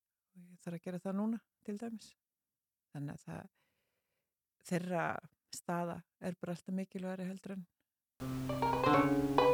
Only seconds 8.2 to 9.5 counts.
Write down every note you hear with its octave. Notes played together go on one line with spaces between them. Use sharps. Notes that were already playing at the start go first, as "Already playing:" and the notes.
Already playing: C3
D5
A#4
B4
D3 C5
C#3 C#5
B4